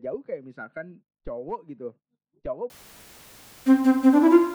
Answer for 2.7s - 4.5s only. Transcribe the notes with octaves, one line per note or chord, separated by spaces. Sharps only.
C4
C4
C4
D4
E4
F4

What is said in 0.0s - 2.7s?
jauh kayak misalkan cowok gitu. Cowok